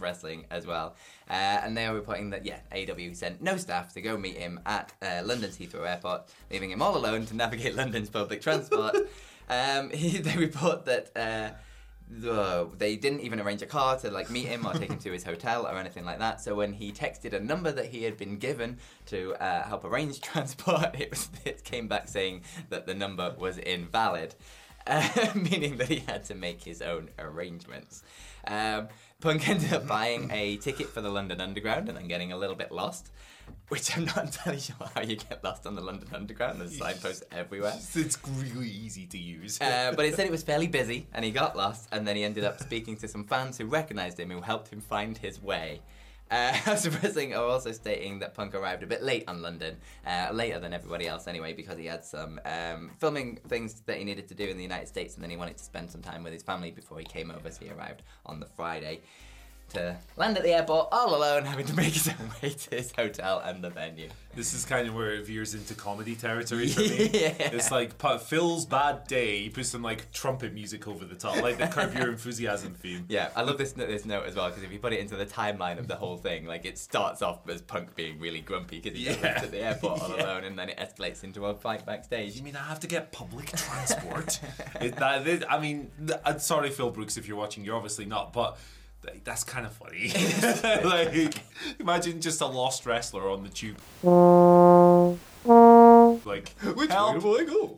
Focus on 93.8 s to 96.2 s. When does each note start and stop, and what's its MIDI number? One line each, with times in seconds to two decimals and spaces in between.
94.05 95.11 53
95.48 96.13 58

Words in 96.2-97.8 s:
like, Which help, way I go?"